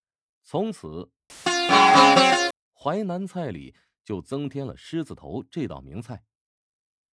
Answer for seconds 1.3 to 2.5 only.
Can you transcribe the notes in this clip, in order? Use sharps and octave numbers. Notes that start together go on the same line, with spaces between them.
F4
F#2 A2 G#3
C#3 G#3 C4
F#3 C4 C#5
F4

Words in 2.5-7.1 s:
淮南菜里就增添了狮子头这道名菜。